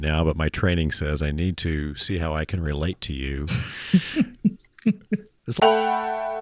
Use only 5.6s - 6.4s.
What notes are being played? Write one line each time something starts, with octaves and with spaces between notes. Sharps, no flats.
A3 A4 F#5 G5 B5 F7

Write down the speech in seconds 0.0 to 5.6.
now, but my training says I need to see how I can relate to you. it's